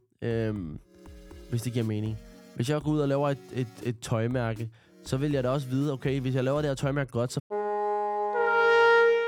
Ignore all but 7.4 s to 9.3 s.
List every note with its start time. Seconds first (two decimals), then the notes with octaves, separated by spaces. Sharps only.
7.52 G#3
8.36 A#4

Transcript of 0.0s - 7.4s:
Øhm, hvis det giver mening. Hvis jeg går ud og laver et, et, et tøjmærke, så vil jeg da også vide, okay, hvis jeg laver det her tøjmærke godt, så